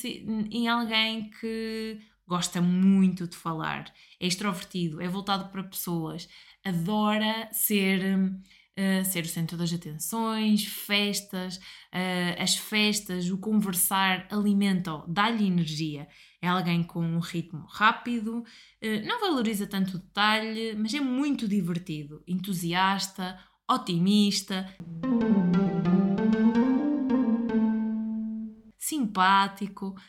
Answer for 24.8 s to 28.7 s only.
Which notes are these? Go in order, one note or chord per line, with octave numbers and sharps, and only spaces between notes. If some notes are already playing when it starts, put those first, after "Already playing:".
Already playing: E3
C4
A#3
A3
G3
F3
G3
E3
F3
G3
A3
A3
A#3
A#3
C4
D4
C4
A#3
C4
A3
A#3
A3